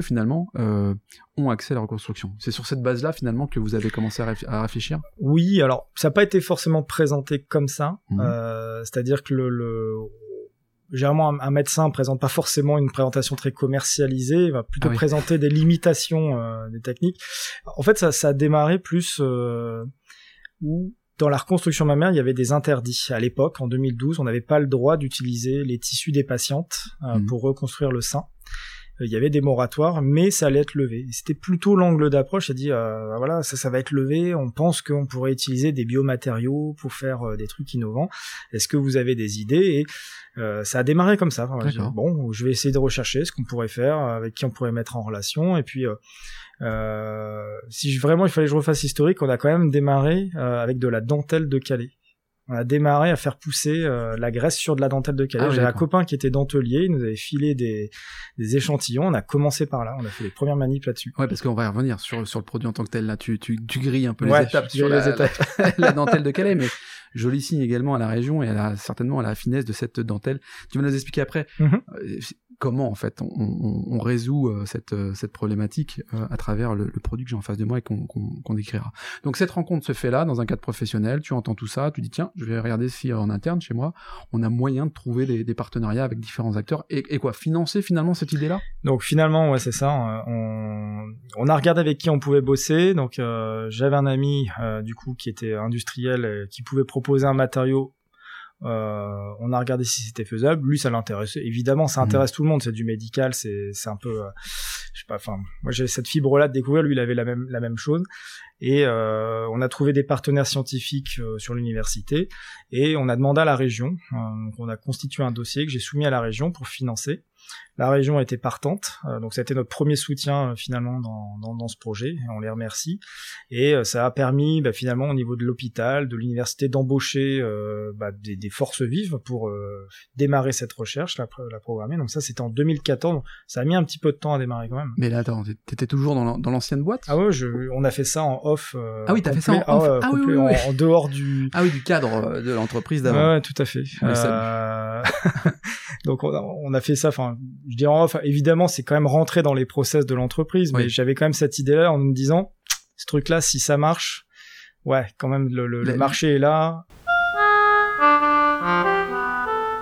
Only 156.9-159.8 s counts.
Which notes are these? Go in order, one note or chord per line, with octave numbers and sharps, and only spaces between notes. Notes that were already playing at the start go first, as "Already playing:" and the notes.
F5
G#4
D4
D4
F3
G4
B3
A4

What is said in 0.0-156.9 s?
finalement, euh, ont accès à la reconstruction. C'est sur cette base-là finalement que vous avez commencé à, réf- à réfléchir? Oui, alors ça n'a pas été forcément présenté comme ça. Mhm. Euh, C'est-à-dire que le, le- généralement un, médecin présente pas forcément une présentation très commercialisée, il va plutôt Ah oui. présenter des limitations euh, des techniques. En fait, ça, ça a démarré plus euh, où dans la reconstruction mammaire, il y avait des interdits. À l'époque, en 2012, on n'avait pas le droit d'utiliser les tissus des patientes euh, Mhm. pour reconstruire le sein. Il y avait des moratoires, mais ça allait être levé. C'était plutôt l'angle d'approche. C'est dit, euh, voilà, ça, ça va être levé. On pense qu'on pourrait utiliser des biomatériaux pour faire euh, des trucs innovants. Est-ce que vous avez des idées? Et euh, ça a démarré comme ça. Enfin, bon, je vais essayer de rechercher ce qu'on pourrait faire, avec qui on pourrait mettre en relation. Et puis, euh, euh, si je- vraiment il fallait que je refasse historique, on a quand même démarré euh, avec de la dentelle de Calais. On a démarré à faire pousser euh, la graisse sur de la dentelle de Calais. Ah J'avais un copain qui était dentelier, il nous avait filé des, des échantillons. On a commencé par là, on a fait les premières manips là-dessus. Ouais, parce qu'on va y revenir sur, sur le produit en tant que tel. Là, tu, tu, tu grilles un peu les Ouais, étapes je sur la, les étapes. la- la dentelle de Calais, mais joli signe également à la région et à la, certainement à la finesse de cette dentelle. Tu vas nous expliquer après Mhm. euh, comment en fait on, on, on résout euh, cette, euh, cette problématique à travers le, le produit que j'ai en face de moi et qu'on qu'on qu'on décrira. Donc cette rencontre se fait là dans un cadre professionnel. Tu entends tout ça, tu dis tiens, je vais regarder si en interne chez moi on a moyen de trouver des, des partenariats avec différents acteurs et, et quoi financer finalement cette idée-là? Donc finalement, ouais, c'est ça. euh, On, on a regardé avec qui on pouvait bosser. Donc euh, j'avais un ami euh, du coup qui était industriel, et qui pouvait proposer un matériau. Euh, on a regardé si c'était faisable. Lui, ça l'intéressait. Évidemment, ça Mhm. intéresse tout le monde. C'est du médical. C'est c'est un peu, euh, je sais pas. Enfin, moi j'ai cette fibre-là de découvrir. Lui, il avait la même la même chose. Et euh, on a trouvé des partenaires scientifiques sur l'université et on a demandé à la région. on a constitué un dossier que j'ai soumis à la région pour financer. La région était partante, euh, donc ça a été notre premier soutien euh, finalement dans, dans, dans ce projet. et On les remercie et euh, ça a permis bah, finalement au niveau de l'hôpital, de l'université d'embaucher euh, bah, des, des forces vives pour euh, démarrer cette recherche, la, la programmer. Donc ça c'était en 2014. Donc, ça a mis un petit peu de temps à démarrer quand même. Mais là, attends, t'étais toujours dans l'an- dans l'ancienne boîte? Ah ouais, je, on a fait ça en off. Ah oui, t'as fait ça en off. Ah oui, complet, oui, oui. En, en dehors du, Ah oui, du cadre de l'entreprise d'avant. ouais, tout à fait. Euh, Donc on a, on a fait ça. Enfin, je dirais en off. Évidemment, c'est quand même rentré dans les process de l'entreprise, mais Oui. j'avais quand même cette idée-là en me disant, ce truc-là, si ça marche, ouais, quand même le, le- le La- marché est là.